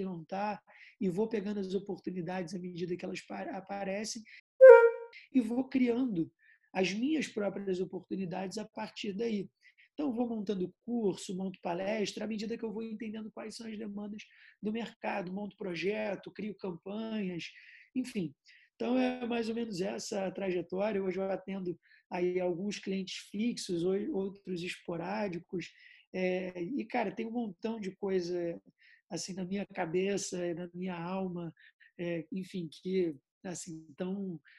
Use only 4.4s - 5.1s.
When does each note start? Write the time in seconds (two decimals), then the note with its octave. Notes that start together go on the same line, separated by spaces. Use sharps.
4.61 C5
4.69 A#4